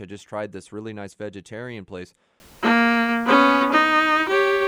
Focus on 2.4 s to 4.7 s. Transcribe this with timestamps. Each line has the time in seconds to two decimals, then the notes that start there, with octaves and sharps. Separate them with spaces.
2.63 A#3
3.25 B3 C#4
3.72 D#4
4.29 G4 C#5